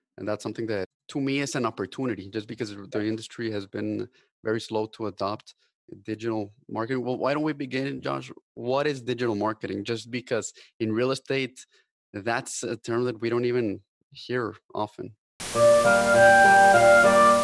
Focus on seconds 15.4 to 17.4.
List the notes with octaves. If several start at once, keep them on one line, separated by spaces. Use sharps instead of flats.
A#2 D5
G3 A#3 G4 F5
A#2 G5
G3 A#3 G4
A#2 F5
G3 A#3 G4 D5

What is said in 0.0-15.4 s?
And that's something that to me is an opportunity just because the industry has been very slow to adopt digital marketing? Well why don't we begin josh? What is digital marketing? Just because in real estate that's a term that we don't even hear often.